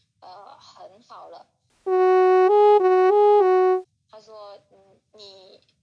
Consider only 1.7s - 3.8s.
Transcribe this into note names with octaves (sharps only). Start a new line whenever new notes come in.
F#4
G#4
F#4
G#4
F#4